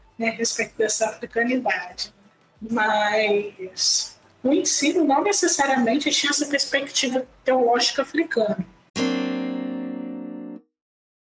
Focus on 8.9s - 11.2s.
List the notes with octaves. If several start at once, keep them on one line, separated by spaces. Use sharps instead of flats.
F#3 A#3 C4 D4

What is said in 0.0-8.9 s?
né, a respeito dessa africanidade. Mas o ensino não necessariamente tinha essa perspectiva teológica africana,